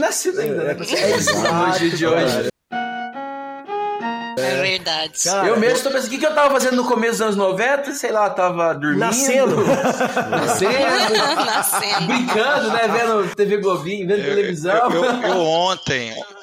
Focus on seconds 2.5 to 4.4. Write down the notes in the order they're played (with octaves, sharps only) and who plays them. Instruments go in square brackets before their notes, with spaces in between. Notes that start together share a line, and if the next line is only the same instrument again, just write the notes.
[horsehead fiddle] A#3 F#5
C#4
G#4
A#3 A#5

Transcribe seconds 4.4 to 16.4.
É verdade. Cara, eu mesmo tô pensando, o que, que eu tava fazendo no começo dos anos 90? Sei lá, tava dormindo. Nascendo. Nascendo. Nascendo. Brincando, né? Vendo TV Globinho, vendo eu, televisão. Eu, eu, eu, ontem,